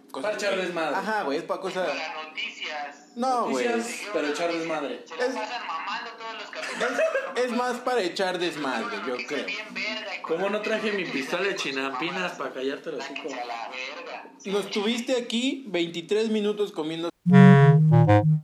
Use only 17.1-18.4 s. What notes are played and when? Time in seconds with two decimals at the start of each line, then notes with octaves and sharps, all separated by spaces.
17.26 F3
17.31 C#3 F#3
17.61 D#3
17.92 A#2
18.07 G#2
18.22 D#3